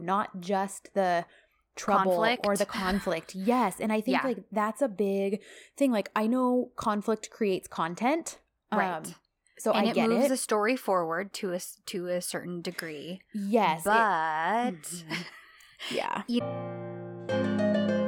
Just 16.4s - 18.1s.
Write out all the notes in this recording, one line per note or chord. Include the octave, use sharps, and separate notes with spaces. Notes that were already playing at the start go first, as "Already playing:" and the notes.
Already playing: A#2 F3 C4 D5
G#2 F3 G#3 C4 C5
D5
D#5
D5
C5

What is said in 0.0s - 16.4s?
not just the trouble Conflict. or the conflict. Yes. And I think Yeah. like that's a big thing. Like I know conflict creates content. Right. Um, so and I it get moves it. the story forward to a to a certain degree. yes. it- but Mhm. yeah. you